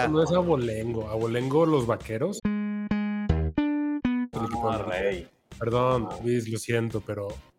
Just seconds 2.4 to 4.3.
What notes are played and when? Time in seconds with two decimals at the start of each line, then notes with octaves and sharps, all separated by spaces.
2.45 G#3
2.91 G#3
3.29 D#2
3.58 D4
4.05 B3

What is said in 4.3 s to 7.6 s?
el equipo de rey. Perdón, Luis, lo siento, pero